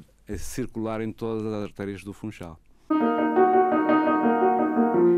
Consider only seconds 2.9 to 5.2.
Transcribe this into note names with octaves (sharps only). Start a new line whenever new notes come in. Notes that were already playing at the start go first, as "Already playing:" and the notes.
Already playing: D#4
A#3
D#4
F#4
F#4
D#4
D#4
D#4
A#3
F#4
D#4
A#3
F3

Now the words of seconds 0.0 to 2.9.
eh, circular em todas as artérias do Funchal.